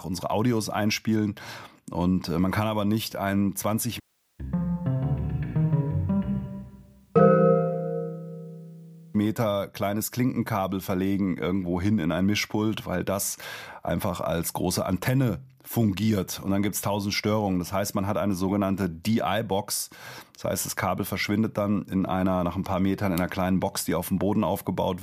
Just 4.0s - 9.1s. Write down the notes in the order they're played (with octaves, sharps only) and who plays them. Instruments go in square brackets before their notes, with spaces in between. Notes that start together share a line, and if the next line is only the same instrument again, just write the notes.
[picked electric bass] C2
F3
C3
D2
D1
A#1
A#1
D#3
C#3
F#1
G3
B1
[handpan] E3 G3 F5 [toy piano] A#4 C5